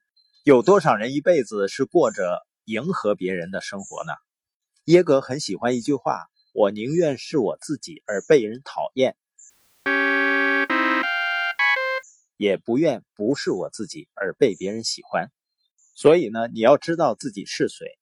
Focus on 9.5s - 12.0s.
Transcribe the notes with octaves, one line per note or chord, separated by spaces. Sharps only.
C#4 G4
C4 D#4 E4
F5 G5
G#5 B5 C#6
C5